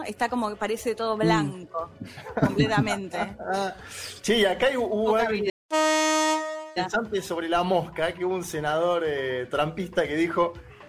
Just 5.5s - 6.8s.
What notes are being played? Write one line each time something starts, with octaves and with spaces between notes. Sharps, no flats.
D#4